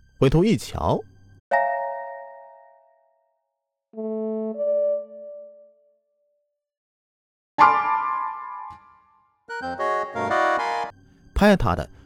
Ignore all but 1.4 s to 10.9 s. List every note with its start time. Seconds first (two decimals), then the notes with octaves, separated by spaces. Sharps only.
1.51 C#5 E5 F5 G#5 A#5 A#6
3.96 A3
4.55 D5
7.58 G#5 A5 B5 C6 D6 F6
9.49 A#4 F#6
9.62 F2 C4 G6
9.79 F#4 G#4 C#5 D#5
10.15 G2 B2 A3 A#4 F5
10.30 E4 F#4 D5 D#5 F5 F#5
10.58 A#4 F5 G#5 B5 C6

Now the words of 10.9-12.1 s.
拍他的